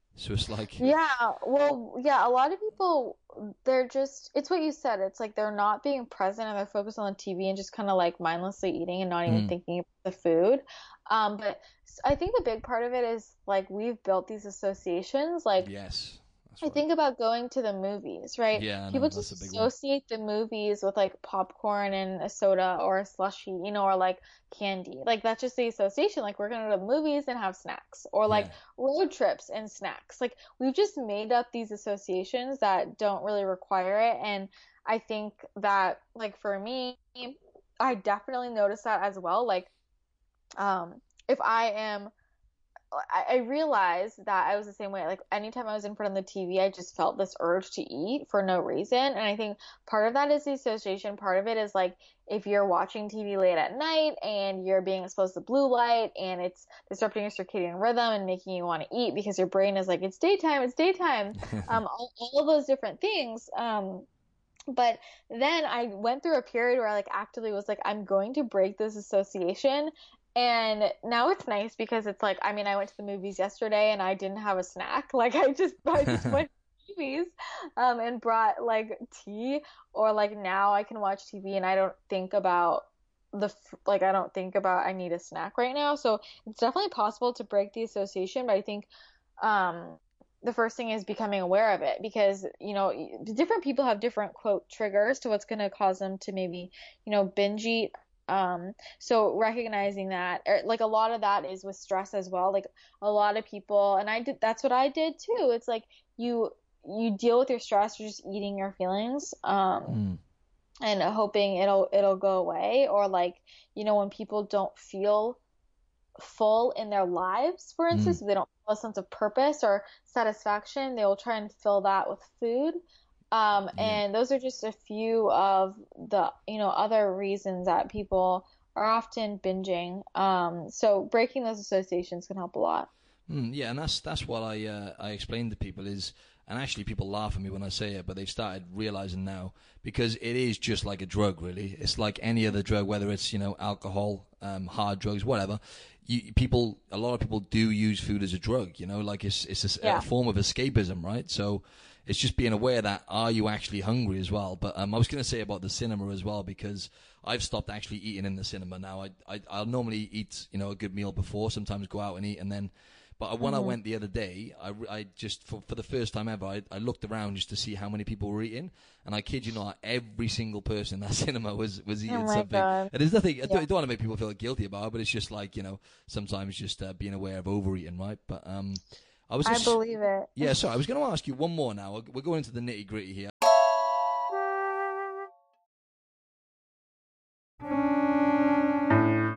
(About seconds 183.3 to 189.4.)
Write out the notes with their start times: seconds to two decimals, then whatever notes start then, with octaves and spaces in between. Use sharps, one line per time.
183.42 C#5 E5 F5 A5 B5
184.31 G4
187.64 C#4 D4
188.90 A2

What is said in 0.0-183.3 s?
So it's like Yeah, well, yeah, a lot of people they're just it's what you said. It's like they're not being present and they're focused on the TV and just kind of like mindlessly eating and not even mm. thinking about the food. Um, but I think the big part of it is like we've built these associations like Yes. I think about going to the movies, right? Yeah, people just associate one. the movies with like popcorn and a soda or a slushy, you know, or like candy. Like that's just the association. Like we're gonna go to the movies and have snacks, or like yeah. road trips and snacks. Like we've just made up these associations that don't really require it. And I think that, like for me, I definitely notice that as well. Like, um, if I am I, I realized that I was the same way. Like anytime I was in front of the TV, I just felt this urge to eat for no reason. And I think part of that is the association. Part of it is like if you're watching TV late at night and you're being exposed to blue light and it's disrupting your circadian rhythm and making you want to eat because your brain is like, it's daytime, it's daytime. um, all, all of those different things. Um, but then I went through a period where I like actively was like, I'm going to break this association and now it's nice because it's like, I mean, I went to the movies yesterday and I didn't have a snack. Like I just, I just went to movies, um, and brought like tea or like now I can watch TV and I don't think about the, like, I don't think about I need a snack right now. So it's definitely possible to break the association, but I think, um, the first thing is becoming aware of it because you know different people have different quote triggers to what's going to cause them to maybe you know binge eat um, so recognizing that, or, er, like a lot of that is with stress as well. Like a lot of people, and I did, that's what I did too. It's like you, you deal with your stress, you're just eating your feelings, um, mm. and hoping it'll, it'll go away. Or like, you know, when people don't feel full in their lives, for instance, mm. if they don't feel a sense of purpose or satisfaction, they will try and fill that with food. Um, and those are just a few of the, you know, other reasons that people are often binging. Um, so breaking those associations can help a lot. Mm, yeah, and that's that's what I uh, I explain to people is and actually people laugh at me when I say it, but they've started realizing now because it is just like a drug, really. It's like any other drug, whether it's you know alcohol, um, hard drugs, whatever. You, people, a lot of people do use food as a drug. You know, like it's it's a, Yeah. a form of escapism, right? So it's just being aware that are you actually hungry as well. But um, I was going to say about the cinema as well because I've stopped actually eating in the cinema now. I, I I'll normally eat you know a good meal before, sometimes go out and eat, and then. But when I went the other day, I, I just for, for the first time ever, I, I looked around just to see how many people were eating, and I kid you not, every single person in that cinema was was eating Oh my something. God. And there's nothing. I, don't, Yeah. I don't want to make people feel guilty about it, but it's just like you know, sometimes just uh, being aware of overeating, right? But um, I was I believe it. yeah, sorry. I was going to ask you one more now. We're going into the nitty gritty here.